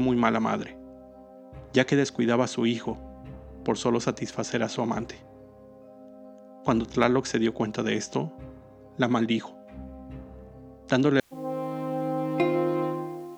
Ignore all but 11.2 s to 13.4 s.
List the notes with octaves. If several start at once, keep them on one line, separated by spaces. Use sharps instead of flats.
D#3 C4
F4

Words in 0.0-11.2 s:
muy mala madre, ya que descuidaba a su hijo por solo satisfacer a su amante. Cuando Tlaloc se dio cuenta de esto, la maldijo, dándole